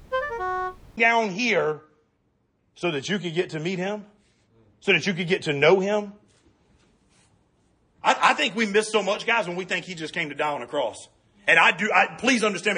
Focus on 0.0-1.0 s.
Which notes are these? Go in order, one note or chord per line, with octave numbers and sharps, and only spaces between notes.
C5
D5
A#4
F#4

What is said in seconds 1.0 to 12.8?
down here so that you could get to meet him? So that you could get to know him? I, I think we miss so much, guys, when we think he just came to die on a cross. And I do, I, please understand